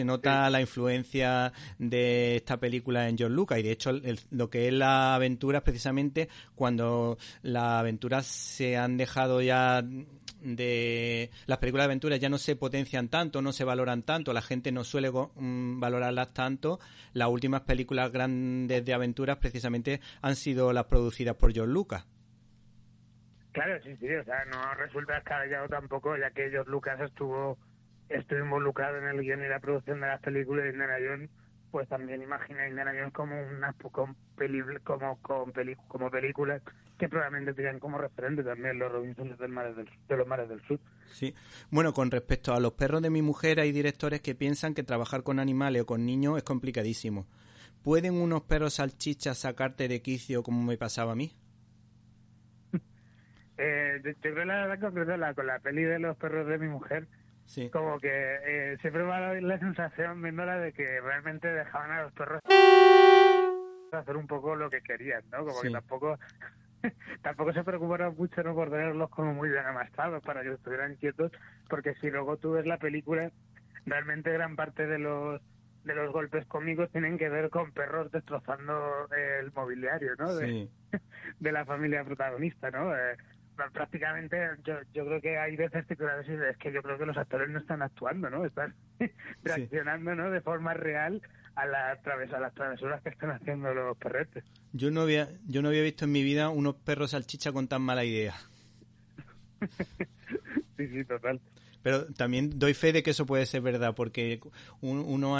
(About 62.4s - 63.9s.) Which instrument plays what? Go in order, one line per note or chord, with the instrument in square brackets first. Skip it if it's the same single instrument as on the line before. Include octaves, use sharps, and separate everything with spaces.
[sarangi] F#4 [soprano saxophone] G4